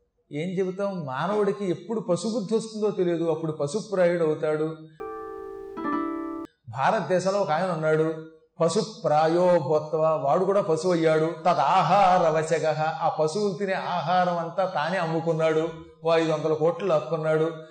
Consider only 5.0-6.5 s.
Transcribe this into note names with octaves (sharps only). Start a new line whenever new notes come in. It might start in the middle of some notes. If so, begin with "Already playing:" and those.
Already playing: E4 G4 A4
E4
D4
E4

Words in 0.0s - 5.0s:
ఏం చెబుతాం? మానవుడికి ఎప్పుడు పశుబుద్ధి వస్తుందో తెలియదు. అప్పుడు పశుప్రాయుడు అవుతాడు.